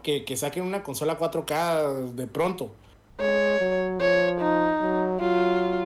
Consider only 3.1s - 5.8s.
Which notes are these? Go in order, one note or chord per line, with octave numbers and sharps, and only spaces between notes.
G#3 C#5
F#3
F3 C#5
D#4
F#3
F#3 F4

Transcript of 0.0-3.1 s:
Que, que saquen una consola 4K de pronto,